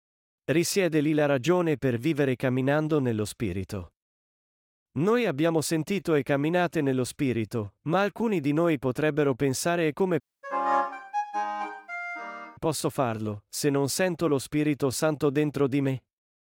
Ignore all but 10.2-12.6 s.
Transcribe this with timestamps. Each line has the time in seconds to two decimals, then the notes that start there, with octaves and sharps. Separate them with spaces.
10.43 C#5
10.51 G3 C#4 F4 C5
10.65 D#5
10.71 C#5
10.92 G5
11.13 G#5
11.33 G#3 D#4 G#5
11.60 G5
11.88 F5
12.16 G3 A#3 D#4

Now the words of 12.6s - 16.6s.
posso farlo, se non sento lo Spirito Santo dentro di me?